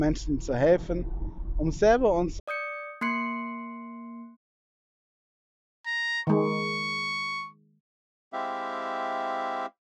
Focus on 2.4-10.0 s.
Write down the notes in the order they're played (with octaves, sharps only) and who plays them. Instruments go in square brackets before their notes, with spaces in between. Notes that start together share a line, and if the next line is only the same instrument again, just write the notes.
[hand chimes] D5 D#6 G6 C#7
A#3 C6 F#6 C7 C#7
[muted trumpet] A#5
[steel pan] D#3 G#3 [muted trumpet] C#6
[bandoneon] G#3 C4 E4 G4 E5 F5